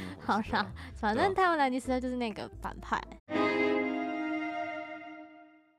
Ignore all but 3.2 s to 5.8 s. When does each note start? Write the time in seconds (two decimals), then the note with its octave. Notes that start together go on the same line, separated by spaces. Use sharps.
3.31 C4 D#4 E4 G#4 C5
3.81 D#4 F5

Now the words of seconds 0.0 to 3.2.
好像，反正泰文兰尼斯特就是那个反派，